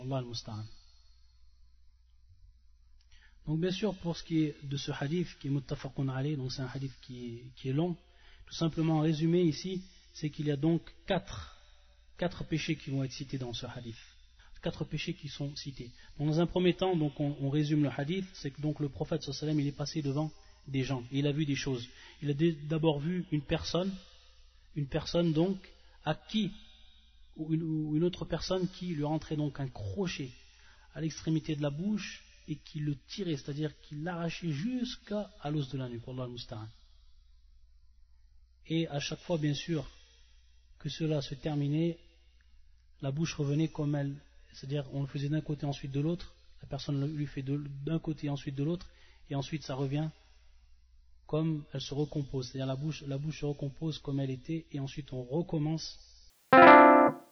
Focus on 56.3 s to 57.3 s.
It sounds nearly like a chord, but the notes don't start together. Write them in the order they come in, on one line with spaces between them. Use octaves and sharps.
C4 F4 E4 D4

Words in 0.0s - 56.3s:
Allah al Donc bien sûr, pour ce qui est de ce hadith, qui est muttafaqun alayh, donc c'est un hadith qui est, long, tout simplement en résumé ici, c'est qu'il y a donc quatre, quatre péchés qui vont être cités dans ce hadith. Quatre péchés qui sont cités. dans un premier temps, donc on, résume le hadith, c'est que donc le prophète sallam il est passé devant des gens. il a vu des choses. Il a d'abord vu une personne, une personne donc à qui, ou une, autre personne qui lui rentrait donc un crochet à l'extrémité de la bouche et qui le tirait, c'est-à-dire qu'il l'arrachait jusqu'à l'os de la nuque, Et à chaque fois, bien sûr, que cela se terminait, la bouche revenait comme elle, c'est-à-dire on le faisait d'un côté ensuite de l'autre, la personne lui fait d'un côté ensuite de l'autre, et ensuite ça revient comme elle se recompose, c'est-à-dire la bouche, la bouche se recompose comme elle était, et ensuite on recommence